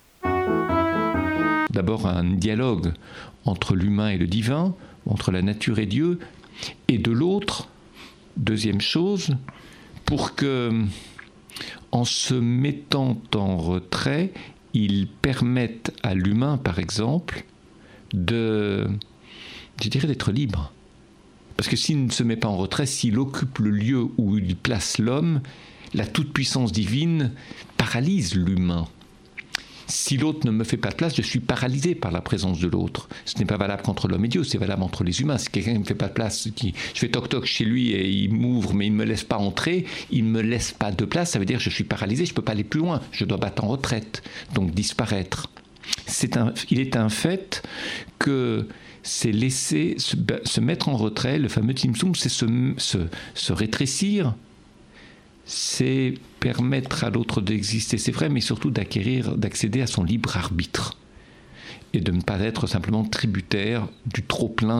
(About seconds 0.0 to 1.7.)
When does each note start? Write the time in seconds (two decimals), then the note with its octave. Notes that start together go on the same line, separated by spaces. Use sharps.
0.24 F#2 F#4
0.47 E3 A3
0.69 F#2 E4
0.92 E3 A3
1.14 F#2 D#4
1.36 E3
1.41 A3